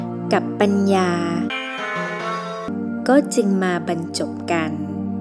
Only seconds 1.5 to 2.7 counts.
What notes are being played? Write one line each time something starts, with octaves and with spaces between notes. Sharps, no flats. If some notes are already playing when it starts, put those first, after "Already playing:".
Already playing: A3 C4
G#3 B3
F3
G#3
F3 A3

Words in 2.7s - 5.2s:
ก็จึงมาบรรจบกัน